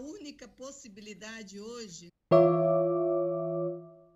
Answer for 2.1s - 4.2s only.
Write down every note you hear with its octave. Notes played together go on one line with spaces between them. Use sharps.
E3 F4 C#5 E5 D6